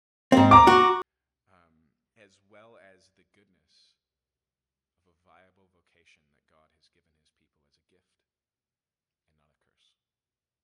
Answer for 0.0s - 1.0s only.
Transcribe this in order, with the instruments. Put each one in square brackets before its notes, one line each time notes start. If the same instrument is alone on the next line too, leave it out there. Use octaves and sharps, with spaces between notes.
[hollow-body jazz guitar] G#2 C4
[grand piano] A#5 D6
[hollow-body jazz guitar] F#4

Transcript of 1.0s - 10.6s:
um, as well as the goodness of a viable vocation that God has given his people as a gift and not a curse.